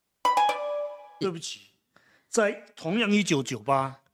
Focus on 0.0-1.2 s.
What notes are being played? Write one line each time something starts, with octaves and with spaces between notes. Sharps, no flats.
B5
G#5
D5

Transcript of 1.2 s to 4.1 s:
对不起，在同样一九九八，